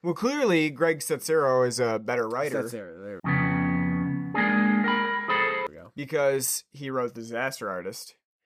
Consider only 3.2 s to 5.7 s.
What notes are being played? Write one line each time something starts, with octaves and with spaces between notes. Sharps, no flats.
F2 C#3 B3
G#3 A#3 D4 G#4
A#4 G5 B5
G#4 A4 C5 B5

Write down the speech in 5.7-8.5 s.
We go. because he wrote The Disaster Artist.